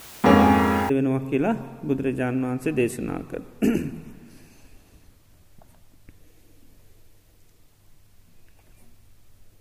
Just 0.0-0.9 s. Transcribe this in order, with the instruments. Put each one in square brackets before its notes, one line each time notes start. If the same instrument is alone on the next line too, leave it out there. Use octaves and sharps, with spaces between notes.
[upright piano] F2 G#2 G#3 A#3 C#4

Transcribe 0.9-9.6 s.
වෙනවා කියලා බුදුරජාණන් වහන්සේ දේශනා කර.